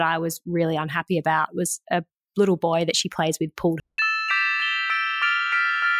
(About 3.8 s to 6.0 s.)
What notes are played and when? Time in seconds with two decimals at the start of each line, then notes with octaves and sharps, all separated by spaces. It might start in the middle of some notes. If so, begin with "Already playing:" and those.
3.98 E6 A6 E7
4.29 D6 G6 B6 D7 F7
4.60 A6 E7 G7
4.90 E6 A6 D7
5.22 D6 F6 A6 D7 F7
5.52 F6 B6 D7 F7
5.82 F6 A6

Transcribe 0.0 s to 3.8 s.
I was really unhappy about was a little boy that she plays with pulled